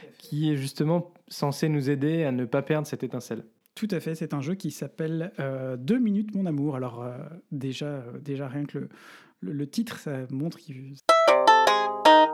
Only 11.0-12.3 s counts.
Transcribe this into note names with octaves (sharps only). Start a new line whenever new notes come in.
E5
C3 D5
A4
G#3 G#4
D#3 D#4